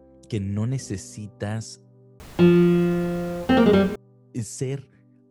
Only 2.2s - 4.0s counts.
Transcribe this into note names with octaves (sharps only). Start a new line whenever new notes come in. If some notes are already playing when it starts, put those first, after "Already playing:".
F3
C4
A#3
G#3
G3